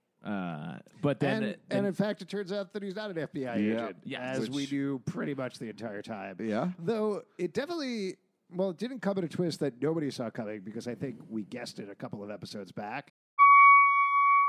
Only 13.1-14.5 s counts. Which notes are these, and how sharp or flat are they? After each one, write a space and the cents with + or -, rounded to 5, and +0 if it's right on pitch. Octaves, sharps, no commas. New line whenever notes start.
C#6 +25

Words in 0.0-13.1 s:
Uh, but then, And, and in fact, it turns out that he's not an FBI agent, Yeah, as which- we knew pretty much the entire time. Yeah. Though it definitely, well, it didn't come at a twist that nobody saw coming because I think we guessed it a couple of episodes back.